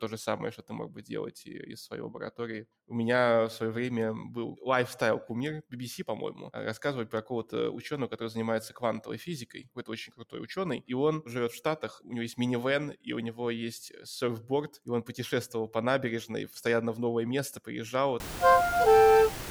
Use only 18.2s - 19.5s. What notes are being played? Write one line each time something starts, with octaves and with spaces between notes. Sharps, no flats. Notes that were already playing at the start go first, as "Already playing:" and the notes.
C5 F5
B4
A4 G5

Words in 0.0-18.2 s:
то же самое, что ты мог бы делать из своей лаборатории. У меня в свое время был лайфстайл-кумир BBC, по-моему, рассказывать про какого-то ученого, который занимается квантовой физикой, какой-то очень крутой ученый, и он живет в Штатах, у него есть минивэн, и у него есть серфборд, и он путешествовал по набережной, постоянно в новое место приезжал,